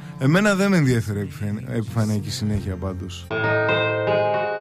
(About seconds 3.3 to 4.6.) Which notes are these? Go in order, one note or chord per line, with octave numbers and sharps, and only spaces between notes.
A2
D#4
C5
G#3
F#4